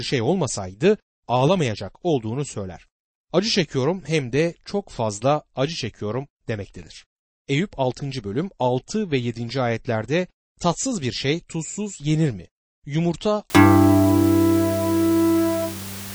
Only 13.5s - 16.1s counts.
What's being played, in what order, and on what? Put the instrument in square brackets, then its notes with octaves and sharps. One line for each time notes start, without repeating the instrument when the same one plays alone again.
[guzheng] G2 [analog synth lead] E4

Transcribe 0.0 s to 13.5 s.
şey olmasaydı ağlamayacak olduğunu söyler. Acı çekiyorum hem de çok fazla acı çekiyorum demektedir. Eyüp 6. bölüm 6 ve 7. ayetlerde tatsız bir şey tuzsuz yenir mi? Yumurta